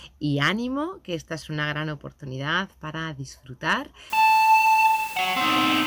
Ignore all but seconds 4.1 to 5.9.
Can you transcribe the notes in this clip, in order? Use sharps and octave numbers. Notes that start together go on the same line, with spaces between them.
A5
C#5 F#5
C4 D#4